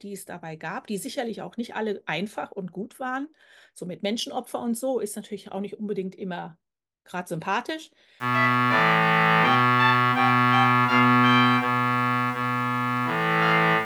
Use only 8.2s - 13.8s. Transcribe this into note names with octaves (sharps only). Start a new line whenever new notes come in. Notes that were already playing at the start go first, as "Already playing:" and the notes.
Already playing: B2
E5
A2 E3 D5
B2 G5
A5
B2 G5
G5
B2 F5
G5
B2
B2
A2 E3
F5